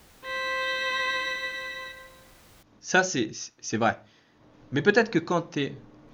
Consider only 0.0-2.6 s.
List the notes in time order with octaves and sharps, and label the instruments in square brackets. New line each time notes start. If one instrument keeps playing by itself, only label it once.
[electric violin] C5 B6